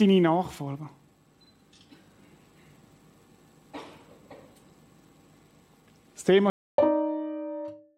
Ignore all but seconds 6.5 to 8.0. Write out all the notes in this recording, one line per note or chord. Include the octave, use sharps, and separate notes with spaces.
D#4 D5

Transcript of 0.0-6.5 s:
deine Nachfolger. Thema